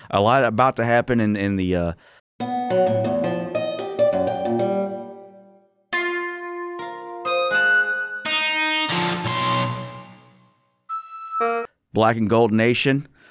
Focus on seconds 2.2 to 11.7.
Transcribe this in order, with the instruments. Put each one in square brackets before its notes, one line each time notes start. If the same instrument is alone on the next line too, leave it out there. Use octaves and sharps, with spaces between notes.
[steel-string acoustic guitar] B3
F#3
A2
E2
F3
D#5
G4
D5
F#2
G5
A#2
G3
[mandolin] F4
[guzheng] A#4 F5
[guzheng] C5 F5 [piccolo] D#6
[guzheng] G#3 A5 [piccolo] F#6
[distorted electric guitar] D#4
D3 F3
B1 C6
[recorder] E6
[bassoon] A#3